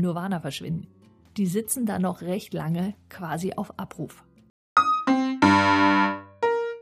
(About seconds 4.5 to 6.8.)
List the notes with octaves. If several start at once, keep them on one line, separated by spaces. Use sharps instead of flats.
D#6
C4
G2
A#4